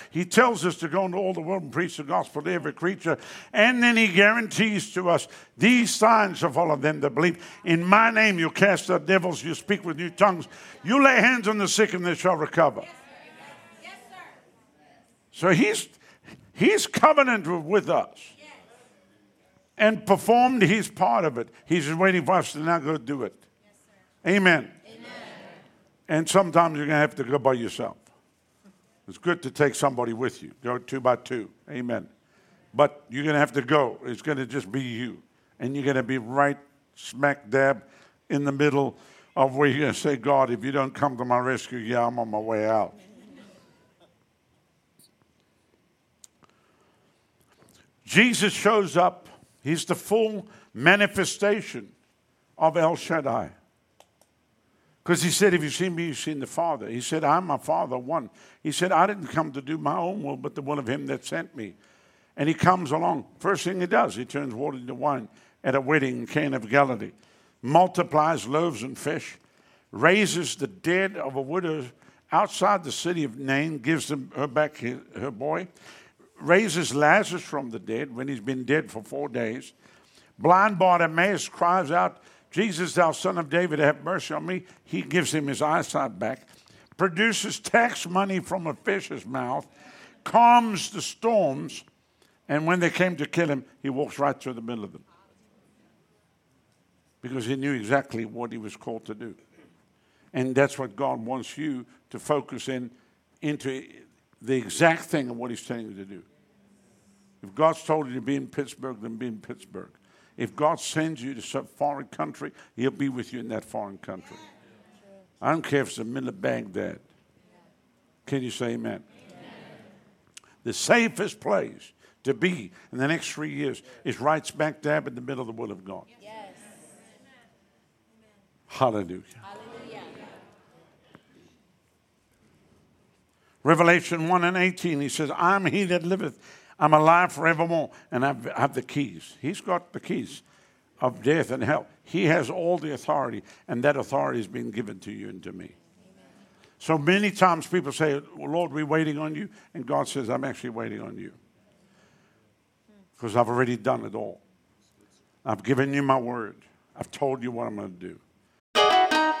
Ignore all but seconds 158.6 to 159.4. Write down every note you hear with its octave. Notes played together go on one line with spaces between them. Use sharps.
G#4 D5 D#5 F#5
E4 F#4
D#4 A#5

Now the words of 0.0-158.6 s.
He tells us to go into all the world and preach the gospel to every creature. And then he guarantees to us, these signs shall follow them that believe. In my name you cast out devils, you speak with new tongues, you lay hands on the sick and they shall recover. Yes, sir. So he's, he's covenanted with us and performed his part of it. He's just waiting for us to now go do it. Amen. And sometimes you're going to have to go by yourself. It's good to take somebody with you. Go two by two. Amen. But you're going to have to go. It's going to just be you. And you're going to be right smack dab in the middle of where you're going to say, God, if you don't come to my rescue, yeah, I'm on my way out. Jesus shows up. He's the full manifestation of El Shaddai. Because he said, If you've seen me, you've seen the Father. He said, I'm my Father, one. He said, I didn't come to do my own will, but the will of him that sent me. And he comes along. First thing he does, he turns water into wine at a wedding in Cana of Galilee, multiplies loaves and fish, raises the dead of a widow outside the city of Nain, gives them her back her boy, raises Lazarus from the dead when he's been dead for four days. Blind Bartimaeus cries out, Jesus, thou son of David, have mercy on me. He gives him his eyesight back, produces tax money from a fish's mouth, calms the storms, and when they came to kill him, he walks right through the middle of them. Because he knew exactly what he was called to do. And that's what God wants you to focus in into the exact thing of what he's telling you to do. If God's told you to be in Pittsburgh, then be in Pittsburgh. If God sends you to some foreign country, He'll be with you in that foreign country. I don't care if it's the middle of Baghdad. Can you say amen? amen? The safest place to be in the next three years is right smack dab in the middle of the will of God. Yes. Hallelujah. Hallelujah. Revelation 1 and 18, he says, I'm he that liveth I'm alive forevermore, and I have the keys. He's got the keys of death and hell. He has all the authority, and that authority has been given to you and to me. Amen. So many times people say, well, Lord, we're waiting on you. And God says, I'm actually waiting on you. Because I've already done it all. I've given you my word. I've told you what I'm going to do.